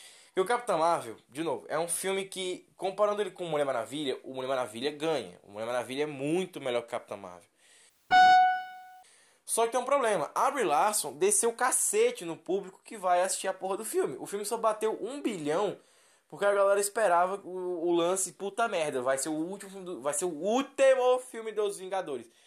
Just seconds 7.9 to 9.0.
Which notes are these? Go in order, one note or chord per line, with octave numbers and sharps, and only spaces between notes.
F#5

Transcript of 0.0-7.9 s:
E o Capitão Marvel, de novo, é um filme que, comparando ele com o Mulher Maravilha, o Mulher Maravilha ganha. O Mulher Maravilha é muito melhor que o Capitão Marvel.